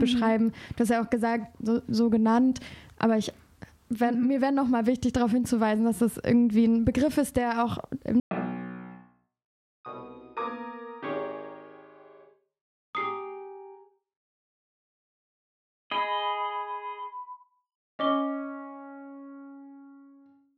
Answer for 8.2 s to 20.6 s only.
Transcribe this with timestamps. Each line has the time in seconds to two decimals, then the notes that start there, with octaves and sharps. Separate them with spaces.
8.31 B1
9.85 C2 B2 D#6
10.37 A#3 B3 A#4 D6 D#6 G#6
11.03 G#1 G4 G#4 C#5
12.95 G4 G#5 A#5 D#6 C7
15.91 G#4 D#5 B5
17.99 C#4 D#5 D6 G7